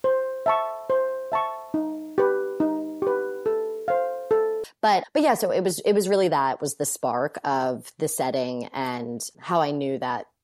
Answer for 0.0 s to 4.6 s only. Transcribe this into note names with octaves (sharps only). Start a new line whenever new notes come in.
C5
E5 A5 C#6
C5
E5 A5 C#6
D#4
G4 B4
D#4
G4 B4
A4
C5 F5
A4